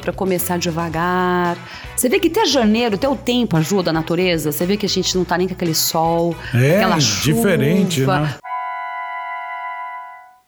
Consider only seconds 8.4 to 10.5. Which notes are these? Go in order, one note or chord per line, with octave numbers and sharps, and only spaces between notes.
F5 F#5 G#5 B5